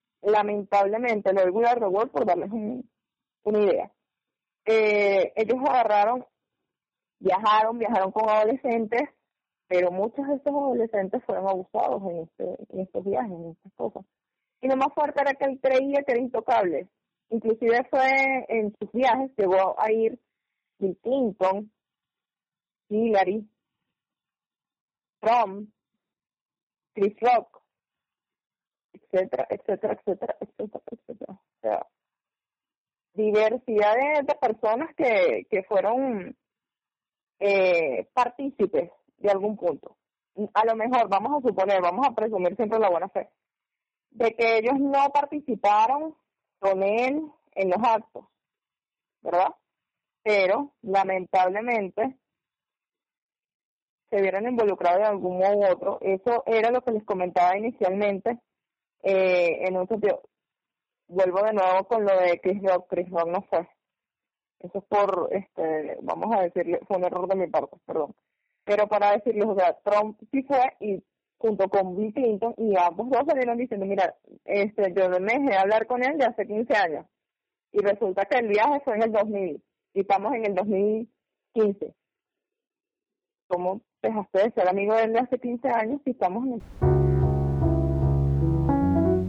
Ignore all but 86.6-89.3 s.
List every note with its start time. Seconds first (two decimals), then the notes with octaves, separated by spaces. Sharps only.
86.82 C#2 F#4
87.22 C#2
87.62 C#2 E4
88.02 C#2
88.41 E3
88.69 C#4
88.82 F#2
88.95 E4
89.05 F#4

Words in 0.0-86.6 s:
lamentablemente lo de We Are the World, por darles una idea, eh, ellos agarraron, viajaron, viajaron con adolescentes, pero muchos de estos adolescentes fueron abusados en, este, en estos viajes, en estas cosas. Y lo más fuerte era que él creía que era intocable. Inclusive fue en sus viajes, llegó a ir Bill Clinton, Hillary, Trump, Chris Rock, etcétera, etcétera, etcétera, etcétera, etcétera. O sea, diversidad de, personas que, que fueron eh, partícipes de algún punto. a lo mejor, vamos a suponer, vamos a presumir siempre la buena fe, de que ellos no participaron con él en los actos, ¿verdad? Pero, lamentablemente, se vieron involucrados de algún modo u otro. Eso era lo que les comentaba inicialmente, eh, en un sentido, vuelvo de nuevo con lo de Chris Rock, Chris Rock no fue. Eso es por, este, vamos a decirle, fue un error de mi parte, perdón. Pero para decirles, o sea, Trump sí fue y junto con Bill Clinton y ambos dos salieron diciendo, mira, este, yo me dejé de hablar con él de hace 15 años. Y resulta que el viaje fue en el 2000 y estamos en el 2015. ¿Cómo dejaste de ser amigo de él de hace 15 años si estamos en el